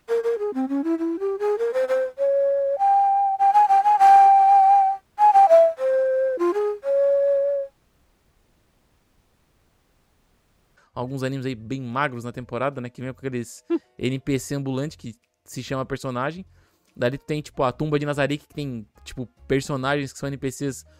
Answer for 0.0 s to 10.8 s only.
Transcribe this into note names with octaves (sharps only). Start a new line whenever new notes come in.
A#4
A#4
G#4
C4
C#4
E4
E4
G4
G#4
A#4
C5
C5
C#5
G5
G5
G#5
G5
G#5
G5
G#5
G5
E5
C5
F4
G#4
C#5